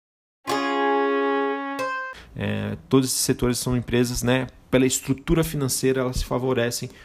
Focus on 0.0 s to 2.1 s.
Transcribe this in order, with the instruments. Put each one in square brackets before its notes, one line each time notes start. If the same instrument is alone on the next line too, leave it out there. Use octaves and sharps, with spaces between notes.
[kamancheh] C#4 [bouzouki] F4 F#4 G#4
[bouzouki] C5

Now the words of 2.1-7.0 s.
É, todos esses setores são empresas né, pela estrutura financeira, elas se favorecem